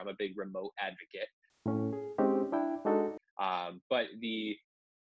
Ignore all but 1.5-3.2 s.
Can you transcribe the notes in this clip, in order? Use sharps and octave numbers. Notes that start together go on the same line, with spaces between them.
A2 C#4
G#4
G#3 C4 C#4 D#4 G4
D4 E4 G5
G#3 D4 D#4 F#4 A4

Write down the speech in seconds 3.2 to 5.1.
um, but the,